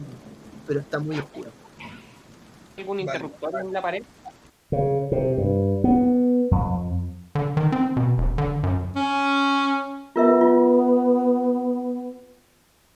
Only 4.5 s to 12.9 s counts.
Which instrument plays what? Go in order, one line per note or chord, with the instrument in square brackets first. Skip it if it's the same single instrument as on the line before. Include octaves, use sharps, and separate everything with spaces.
[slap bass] C#3
C3
G2
B3
F2
[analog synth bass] D3
D#3
C4
B2
E1
D3
F#2
[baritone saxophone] C#4
[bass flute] B3 [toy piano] F4 A#4 E5
[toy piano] F4